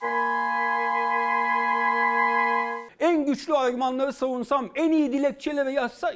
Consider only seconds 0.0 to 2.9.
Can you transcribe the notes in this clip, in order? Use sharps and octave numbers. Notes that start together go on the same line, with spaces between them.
A#3 G#5 B5 C6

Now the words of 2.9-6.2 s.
en güçlü argümanları savunsam, en iyi dilekçeleri yazsa,